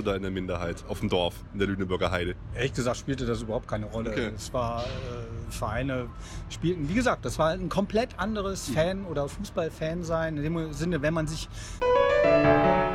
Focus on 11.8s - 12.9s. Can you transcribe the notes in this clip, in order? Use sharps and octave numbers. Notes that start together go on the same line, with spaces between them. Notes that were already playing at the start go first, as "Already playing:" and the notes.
B4
C#5
D5
D3 E5
D2
F#3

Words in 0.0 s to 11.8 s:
da in der Minderheit auf dem Dorf in der Lüneburger Heide? Ehrlich gesagt spielte das überhaupt keine Rolle. Okay. Es war äh, Vereine spielten, wie gesagt, das war ein komplett anderes Fan oder Fußballfan sein. In dem Sinne, wenn man sich